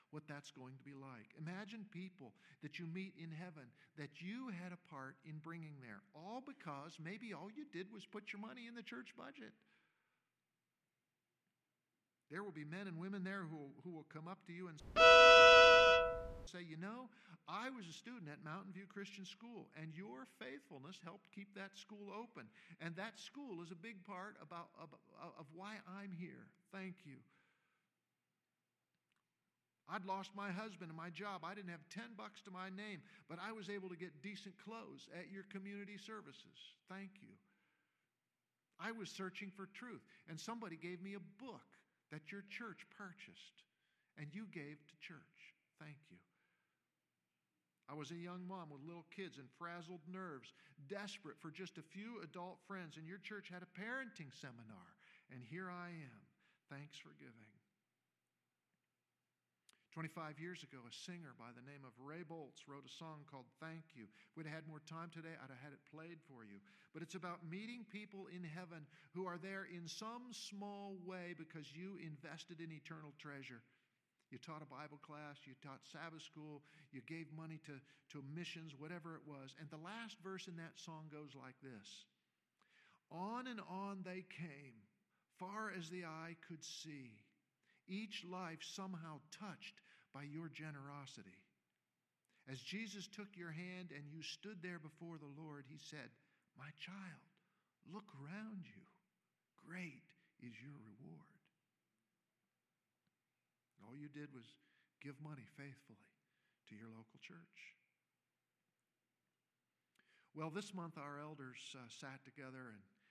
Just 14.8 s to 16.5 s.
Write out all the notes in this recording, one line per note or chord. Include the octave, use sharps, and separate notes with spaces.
B4 E5